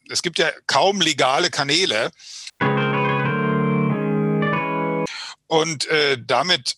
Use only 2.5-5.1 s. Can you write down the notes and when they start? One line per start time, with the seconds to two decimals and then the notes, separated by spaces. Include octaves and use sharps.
2.61 C#3 F3 G#3 C4 B4 C#5
2.77 A#4 C5
2.93 B4 C#5
3.05 C5
3.09 B4 C#5
3.19 B4
3.25 D3 F#3 A3 A#4 C5
3.90 D#3 G#3 C#4
4.42 D5
4.52 E3 G#3 C#4 B4 C#5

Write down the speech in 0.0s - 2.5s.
Es gibt ja kaum legale Kanäle